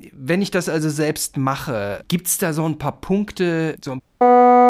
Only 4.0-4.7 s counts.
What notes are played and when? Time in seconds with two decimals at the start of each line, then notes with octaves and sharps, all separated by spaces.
4.21 B3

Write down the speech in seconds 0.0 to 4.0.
wenn ich das also selbst mache, gibt es da so ein paar Punkte, so ein